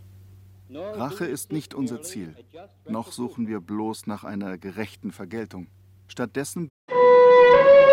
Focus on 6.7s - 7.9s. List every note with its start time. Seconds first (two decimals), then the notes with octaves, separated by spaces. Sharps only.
6.93 B4
7.54 C#5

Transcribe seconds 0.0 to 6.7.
Rache ist nicht unser Ziel, noch suchen wir bloß nach einer gerechten Vergeltung. Stattdessen